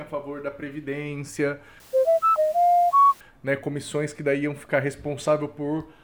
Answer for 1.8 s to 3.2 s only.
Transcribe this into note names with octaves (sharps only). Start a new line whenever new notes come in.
C5
E5
E6
D#5
F5
C#6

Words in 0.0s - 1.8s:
a favor da previdência,